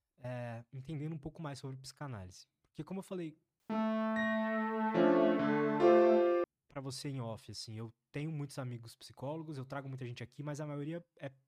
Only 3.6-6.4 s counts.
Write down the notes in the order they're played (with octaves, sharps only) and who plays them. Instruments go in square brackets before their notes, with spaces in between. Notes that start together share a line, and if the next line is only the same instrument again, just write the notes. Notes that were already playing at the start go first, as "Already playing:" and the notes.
[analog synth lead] A3
[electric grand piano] A#6
F3 C#4 D4
D3
F4 G4 C5